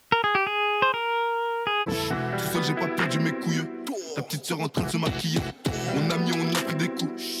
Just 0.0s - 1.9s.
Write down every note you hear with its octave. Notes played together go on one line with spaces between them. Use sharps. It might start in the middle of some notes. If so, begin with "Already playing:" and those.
A#4
G#4
G4
G#4
C5
A#4
G#4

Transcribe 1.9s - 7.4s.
Tout seul, j'ai pas perdu mes couilles. Ta petite sœur en train de se maquiller. On a mis, on a pris des coups.